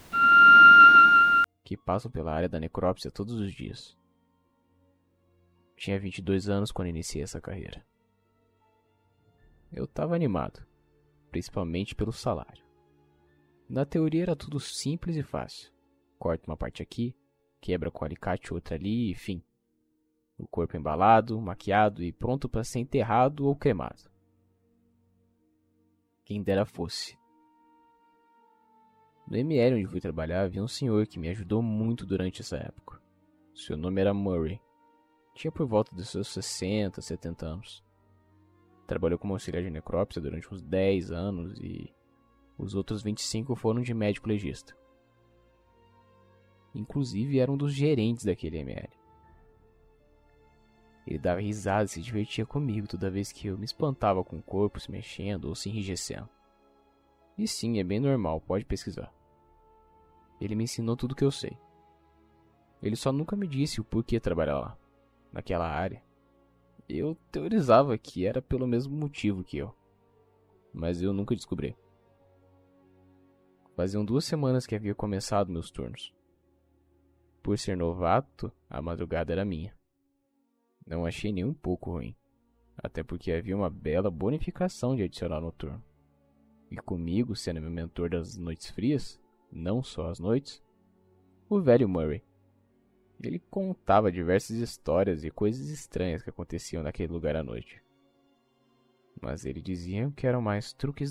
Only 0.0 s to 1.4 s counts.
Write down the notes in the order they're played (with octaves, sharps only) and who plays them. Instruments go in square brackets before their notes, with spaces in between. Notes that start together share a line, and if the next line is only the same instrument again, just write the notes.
[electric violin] F6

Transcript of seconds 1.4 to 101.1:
que passam pela área da necrópsia todos os dias. Tinha 22 anos quando iniciei essa carreira. Eu estava animado, principalmente pelo salário. Na teoria era tudo simples e fácil. Corta uma parte aqui, quebra com alicate outra ali, enfim. O corpo embalado, maquiado e pronto para ser enterrado ou cremado. Quem dera fosse. No ML onde fui trabalhar havia um senhor que me ajudou muito durante essa época. Seu nome era Murray. Tinha por volta dos seus 60, 70 anos. Trabalhou como auxiliar de necrópsia durante uns 10 anos e os outros 25 foram de médico legista. Inclusive era um dos gerentes daquele ML. Ele dava risada e se divertia comigo toda vez que eu me espantava com o corpo se mexendo ou se enrijecendo. E sim, é bem normal, pode pesquisar. Ele me ensinou tudo o que eu sei. Ele só nunca me disse o porquê trabalhar lá, naquela área. Eu teorizava que era pelo mesmo motivo que eu. Mas eu nunca descobri. Faziam duas semanas que havia começado meus turnos. Por ser novato, a madrugada era minha. Não achei nem um pouco ruim, até porque havia uma bela bonificação de adicionar no turno e comigo sendo meu mentor das noites frias, não só as noites, o velho Murray. Ele contava diversas histórias e coisas estranhas que aconteciam naquele lugar à noite. Mas ele dizia que eram mais truques